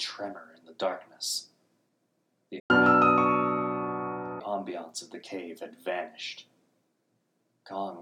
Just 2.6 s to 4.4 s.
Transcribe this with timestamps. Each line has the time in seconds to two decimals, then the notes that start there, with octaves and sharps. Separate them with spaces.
2.70 B2 F#3 B3 D4 F6
2.86 E6
3.02 D#6
3.18 C#6